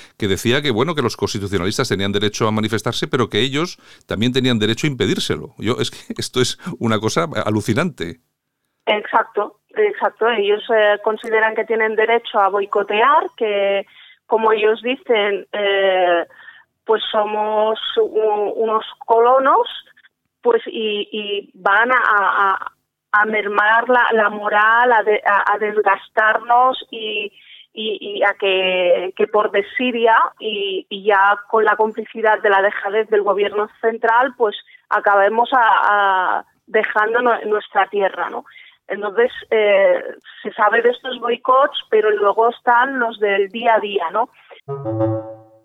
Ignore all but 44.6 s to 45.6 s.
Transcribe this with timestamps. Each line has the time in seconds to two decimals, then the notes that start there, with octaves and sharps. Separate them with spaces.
44.68 C#3
44.85 A2
44.99 A2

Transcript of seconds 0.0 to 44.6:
que decía que bueno, que los constitucionalistas tenían derecho a manifestarse, pero que ellos también tenían derecho a impedírselo. Yo es que esto es una cosa alucinante. Exacto, exacto. Ellos eh, consideran que tienen derecho a boicotear, que como ellos dicen, eh, pues somos unos colonos, pues y, van a, a, mermar la, moral, a, desgastarnos y, y, a que, que, por desidia y, ya con la complicidad de la dejadez del gobierno central, pues acabemos a, dejando nuestra tierra, ¿no? Entonces, eh, se sabe de estos boicots, pero luego están los del día a día, ¿no?